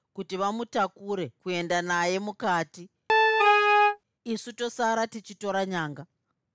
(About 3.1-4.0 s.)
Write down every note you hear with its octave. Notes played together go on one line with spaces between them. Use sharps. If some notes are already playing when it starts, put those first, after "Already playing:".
Already playing: A4 A5
G#4 G#5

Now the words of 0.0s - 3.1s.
kuti vamutakure kuenda naye mukati